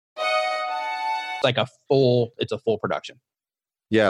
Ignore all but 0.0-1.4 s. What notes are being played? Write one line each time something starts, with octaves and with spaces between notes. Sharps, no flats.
D#5 F#5
F#5 A5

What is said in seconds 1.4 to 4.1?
like a full it's a full production. Yeah